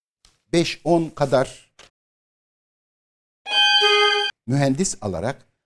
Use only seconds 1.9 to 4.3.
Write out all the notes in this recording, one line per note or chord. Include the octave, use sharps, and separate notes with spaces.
G#5 G6
G#4